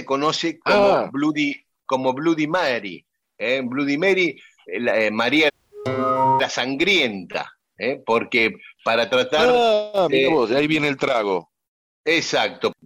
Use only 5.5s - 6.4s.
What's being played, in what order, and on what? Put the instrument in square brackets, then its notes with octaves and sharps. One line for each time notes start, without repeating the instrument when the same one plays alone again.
[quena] G#4
[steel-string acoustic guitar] C3
[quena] D#6
A#5